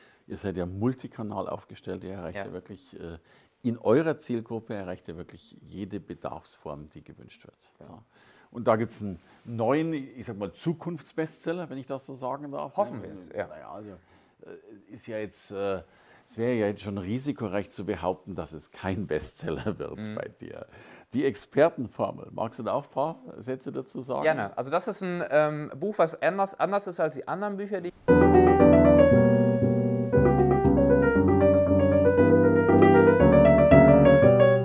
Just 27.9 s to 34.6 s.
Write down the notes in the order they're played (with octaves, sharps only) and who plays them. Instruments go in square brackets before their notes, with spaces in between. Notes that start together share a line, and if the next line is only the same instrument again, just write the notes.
[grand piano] E2 D3 F#3 B3 B4
G4
F#4
G4
E2 D3 F#3 B3 D5
E5
D5
C#5
B2 G3 A#3
B2 G3 A#3
C#2 C#3 G3 B3 B4
G4
F#4
G4
C#2 C#3 G3 B3
C#5
B4
A#4
F#2 D3 G3
G4
D5
D5
F#2 D3 G3 D5
C#5
D5
B4
G2 E3 G3 B3 B4
B4
A#4
A#4
G2 E3 G3 B3 G4
G4
A#4
B4
D2 C#3 F#3 A#3 C#5
D5
E5
D5
D2 C#3 F#3 A#3 E5
D5
C#5
B2 G3 B3 D5
C#5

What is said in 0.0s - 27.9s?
ihr seid ja multikanal aufgestellt, ihr erreicht ja, ja wirklich, äh, in eurer Zielgruppe erreicht ihr wirklich jede Bedarfsform, die gewünscht wird. Ja. So. Und da gibt es einen neuen, ich sag mal, Zukunftsbestseller, wenn ich das so sagen darf. Hoffen wir es, ja. Naja, also, äh, ist ja jetzt. Äh, es wäre ja jetzt schon risikoreich zu behaupten, dass es kein Bestseller wird mhm. bei dir. Die Expertenformel. Magst du da auch ein paar Sätze dazu sagen? Gerne. Also das ist ein ähm, Buch, was anders, anders ist als die anderen Bücher, die